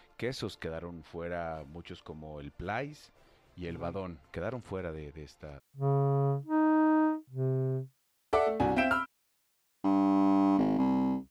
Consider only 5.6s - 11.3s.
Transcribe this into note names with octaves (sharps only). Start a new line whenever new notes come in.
C#3
D#4
C3
A4 D5 E5 F#5 D6
A3
C2 D4 F#4 G#5
C4 E5 F5 G6 D7 E7
B5 E6 F6
G2
G#1
C2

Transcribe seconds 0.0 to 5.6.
quesos. Quedaron fuera muchos como el Plais y el Badón. Quedaron fuera de, de esta.